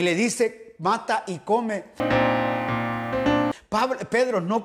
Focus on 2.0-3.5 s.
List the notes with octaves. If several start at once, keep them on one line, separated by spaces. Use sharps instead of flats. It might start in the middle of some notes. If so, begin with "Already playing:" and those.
Already playing: A#2 C4 D4 D#4
A#2 C4
A#2
C4
A#2 D4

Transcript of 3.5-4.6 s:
Pablo, Pedro no